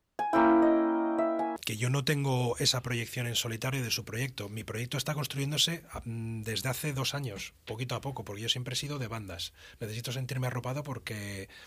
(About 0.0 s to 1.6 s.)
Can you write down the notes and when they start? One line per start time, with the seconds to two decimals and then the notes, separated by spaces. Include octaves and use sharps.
0.19 G#5
0.33 A#3 C#4 E4 G5
0.62 D#5
1.18 E5
1.39 G#5